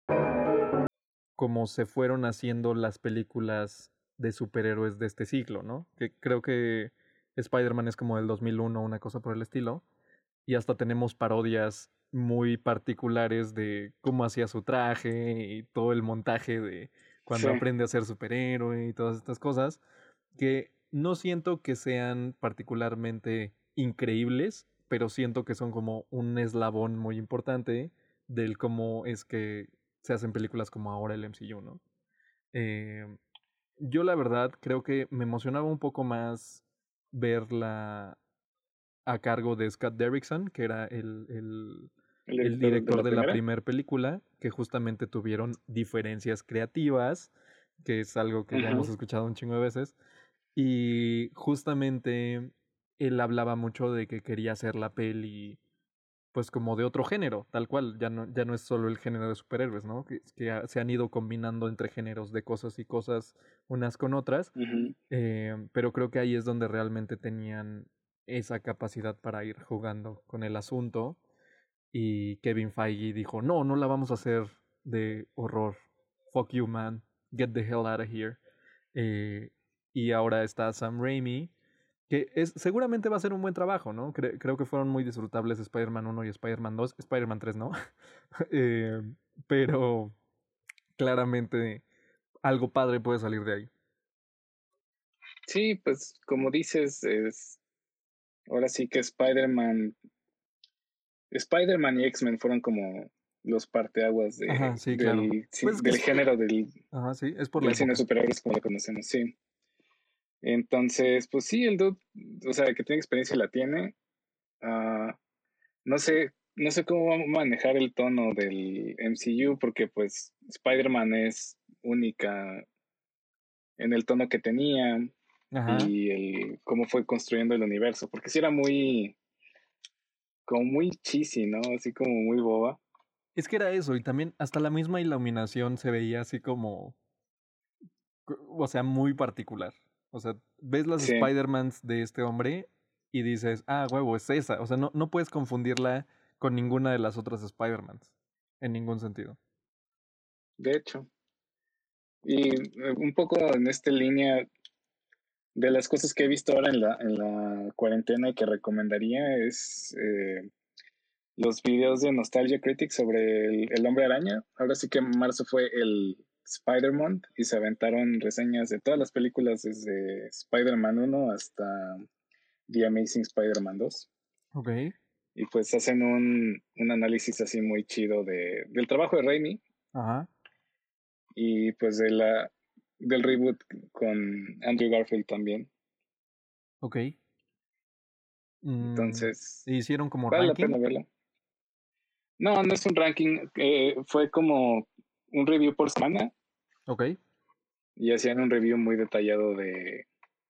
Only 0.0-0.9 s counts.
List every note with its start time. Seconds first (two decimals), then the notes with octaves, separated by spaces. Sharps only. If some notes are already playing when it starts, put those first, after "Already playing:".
0.09 D2 D#3 B4 C5 D#5 D7
0.24 B3 D4 G#4
0.45 D#4 G#4 A4
0.61 E6
0.72 G#2 D3 C4 C#4 F#4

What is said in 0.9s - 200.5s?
como se fueron haciendo las películas de superhéroes de este siglo, ¿no? Que creo que Spider-Man es como del 2001, una cosa por el estilo. Y hasta tenemos parodias muy particulares de cómo hacía su traje y todo el montaje de cuando aprende a ser superhéroe y todas estas cosas, que no siento que sean particularmente increíbles, pero siento que son como un eslabón muy importante del cómo es que se hacen películas como ahora el MCU, ¿no? Eh, yo la verdad creo que me emocionaba un poco más verla a cargo de Scott Derrickson, que era el, el, el director, de la, primera película, que justamente tuvieron diferencias creativas, que es algo que ya hemos escuchado un chingo de veces. Y justamente él hablaba mucho de que quería hacer la peli pues como de otro género, tal cual, ya no, ya no es solo el género de superhéroes, ¿no? Que, que se han ido combinando entre géneros de cosas y cosas unas con otras, eh, pero creo que ahí es donde realmente tenían esa capacidad para ir jugando con el asunto y Kevin Feige dijo, no, no la vamos a hacer de horror, fuck you man, get the hell out of here. Eh, y ahora está Sam Raimi que es, seguramente va a ser un buen trabajo, ¿no? creo que fueron muy disfrutables Spider-Man 1 y Spider-Man 2, Spider-Man 3 no, eh, pero claramente algo padre puede salir de ahí. Sí, pues como dices, es ahora sí que Spider-Man, Spider-Man y X-Men fueron como los parteaguas de, del, pues del género del, Ajá, sí, es por del cine superhéroes como lo conocemos, sí. Entonces, pues sí, el dude, o sea, que tiene experiencia la tiene. Uh, no sé, no sé cómo va a manejar el tono del MCU, porque pues Spider-Man es única en el tono que tenía y el cómo fue construyendo el universo, porque sí era muy, como muy cheesy, ¿no? Así como muy boba. Es que era eso, y también hasta la misma iluminación se veía así como, o sea, muy particular. O sea, ves las Spider-Mans de este hombre y dices, ah, huevo, es esa. O sea, no, no puedes confundirla con ninguna de las otras Spider-Mans. En ningún sentido. De hecho. Y eh, un poco en esta línea de las cosas que he visto ahora en la, en la cuarentena y que recomendaría es eh, los videos de Nostalgia Critics sobre el, el, hombre araña. Ahora sí que marzo fue el Spider-Man y se aventaron reseñas de todas las películas desde Spider-Man 1 hasta The Amazing Spider-Man 2. Ok. Y pues hacen un, un análisis así muy chido de, del trabajo de Raimi. Ajá. Y pues de la, del reboot con Andrew Garfield también. Ok. Entonces. Mm, ¿Hicieron como vale la pena verla. No, no es un ranking. Eh, fue como un review por semana. Ok. Y hacían un review muy detallado de,